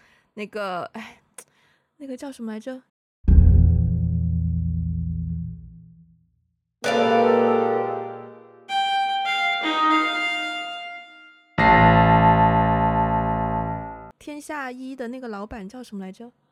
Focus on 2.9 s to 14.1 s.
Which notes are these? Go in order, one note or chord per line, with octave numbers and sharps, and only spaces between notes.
A#1 E2
A#2 G#3 A#3 G4 A4 B4 D5 F5
G5
F5
D#4
F5
A1 A5 A#6 C7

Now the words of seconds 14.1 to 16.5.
天下一的那个老板叫什么来着？